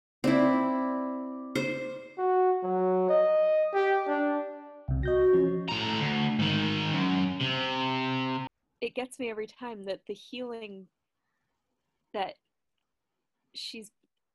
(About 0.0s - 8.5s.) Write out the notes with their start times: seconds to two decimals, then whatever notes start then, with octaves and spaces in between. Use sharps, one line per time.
0.24 C4 E4 D5 D6
1.55 C5
2.17 F#4
2.63 F#3
3.09 D#5
3.74 G4
4.07 D4
4.88 C2 C3
5.03 F#4 D#5 G6 A#6
5.33 F3 C#4
5.69 A2 A#5
6.00 D2
6.39 G#2 D#3
6.93 F#2
7.41 C3